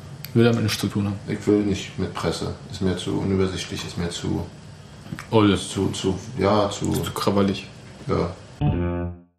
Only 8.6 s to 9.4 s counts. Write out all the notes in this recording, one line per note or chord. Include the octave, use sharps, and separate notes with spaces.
D3
G#2
F2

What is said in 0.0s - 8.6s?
will damit nichts zu tun haben. ich will nicht mit Presse. Ist mir zu unübersichtlich, ist mir zu, Alles zu, zu, ja, zu, zu krawallig. ja.